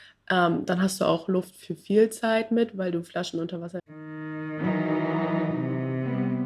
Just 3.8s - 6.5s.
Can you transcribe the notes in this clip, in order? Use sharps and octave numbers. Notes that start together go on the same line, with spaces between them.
D#3
E3 F#3 D#4
C3
G3 B3